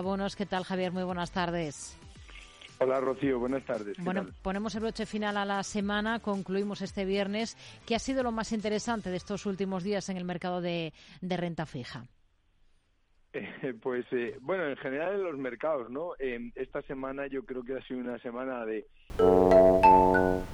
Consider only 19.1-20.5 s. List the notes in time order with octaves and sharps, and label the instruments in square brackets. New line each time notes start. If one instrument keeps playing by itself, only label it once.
[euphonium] F#2 [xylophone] A4
[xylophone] E5
[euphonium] F#2 [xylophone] A5
[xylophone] F#6